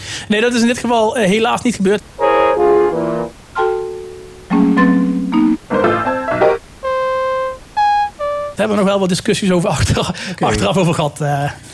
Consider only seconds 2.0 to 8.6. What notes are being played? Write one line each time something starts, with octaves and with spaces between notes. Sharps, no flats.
E4 G#4 A#4 C5 C#5
D2 F4 G#4
A#2 E3
F#4 A4 G5 A5 C6 F6
F#3 G3 A3 A#3 C#4 G#4
F#3 A3 C4 B4 C6 A6
A#3 B3 D#4
G1 G#2 A#4 C5
A1 F4 A4 E6 G6
C4 A5 G#6
B1 E5
F#4 G4 A#4 C5 D#5
C5
G#5
D5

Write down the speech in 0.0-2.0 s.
Nee, dat is in dit geval eh, helaas niet gebeurd.